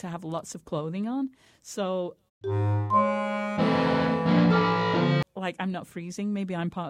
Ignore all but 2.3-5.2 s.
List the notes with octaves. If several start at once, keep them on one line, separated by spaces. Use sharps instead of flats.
G#2 G4
G#3 C#5 C6
E3 A3 C4
F3 A#3 D4
A4 B4 G#5 D6 F6
D3 B3 F4 A4 C5